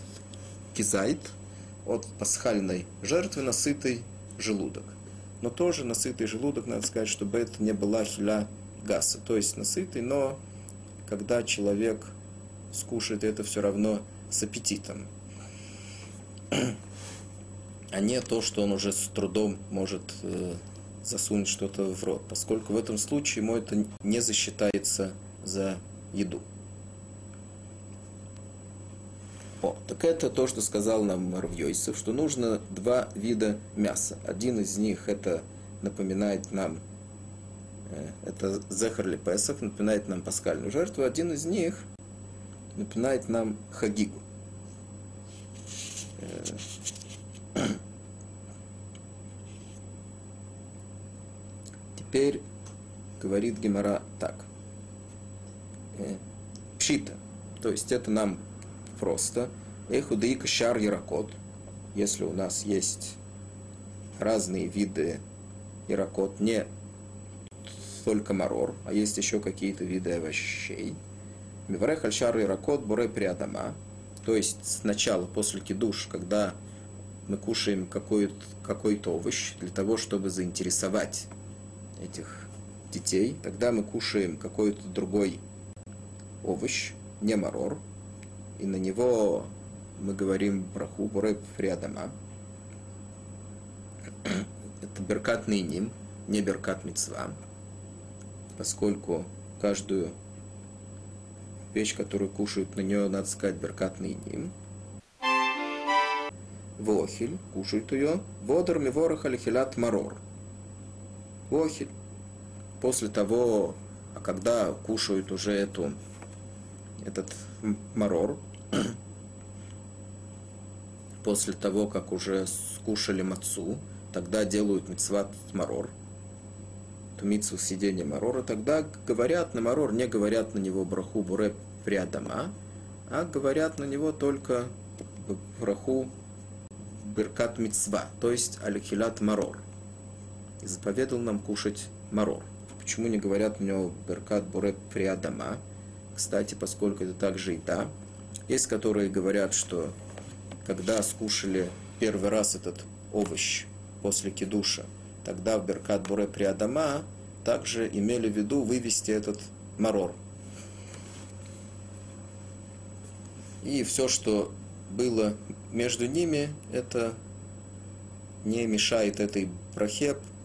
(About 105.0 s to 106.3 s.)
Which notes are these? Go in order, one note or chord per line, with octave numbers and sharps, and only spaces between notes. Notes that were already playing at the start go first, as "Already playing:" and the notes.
C4 G4 A5 C6
D4 F4 A4
D4 A4 G5 B5